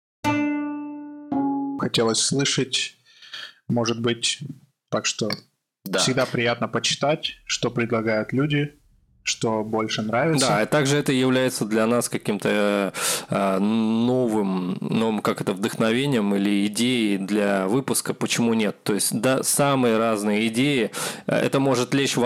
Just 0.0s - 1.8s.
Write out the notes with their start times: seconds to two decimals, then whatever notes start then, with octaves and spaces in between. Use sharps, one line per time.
0.24 D4
1.32 C#4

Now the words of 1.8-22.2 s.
хотелось слышать. Может быть, так что Да. всегда приятно почитать, что предлагают люди, что больше нравится. Да, и также это является для нас каким-то э, новым, новым, как это, вдохновением или идеей для выпуска, почему нет. То есть, да, самые разные идеи, э, это может лечь в